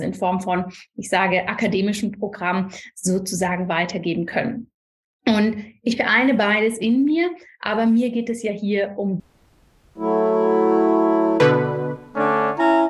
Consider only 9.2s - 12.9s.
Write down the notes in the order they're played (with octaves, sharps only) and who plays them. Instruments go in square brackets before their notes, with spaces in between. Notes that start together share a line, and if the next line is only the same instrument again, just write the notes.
[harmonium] F#3 A3 E4
[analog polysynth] B2 D3 B4
[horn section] D3 A3 C#4 D4
C#4 E4 A#5